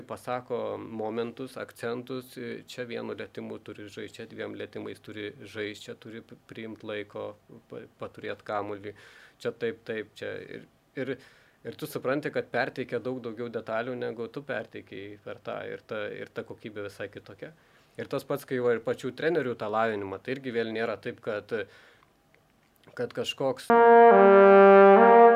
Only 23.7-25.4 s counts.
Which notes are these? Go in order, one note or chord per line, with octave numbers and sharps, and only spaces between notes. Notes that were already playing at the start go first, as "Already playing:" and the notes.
Already playing: A#3
G3
A#3